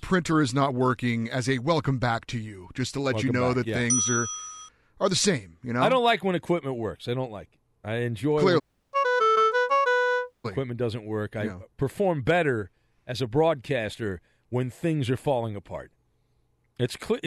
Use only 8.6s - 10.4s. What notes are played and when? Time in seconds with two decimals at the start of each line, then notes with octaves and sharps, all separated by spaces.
8.95 C#5
9.04 B4
9.20 A4
9.37 A4
9.53 B4
9.70 C#5
9.86 B4